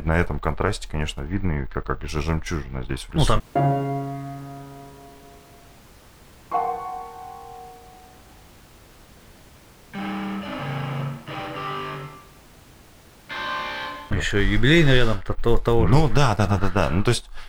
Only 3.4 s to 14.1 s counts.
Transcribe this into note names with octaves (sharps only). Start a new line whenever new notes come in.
C#3 F5
A#4 F#5 G5 A5 C6 C#6
G3 D#4
C4 D#4 D5
C#3 E3 A#3 C4
C3 D#4 G4 B4 D5 G5
D3 G4
D4 C5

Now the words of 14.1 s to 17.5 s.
да. еще и юбилейный рядом то- то- того же. Ну, да, да, да, да, да. Ну, то есть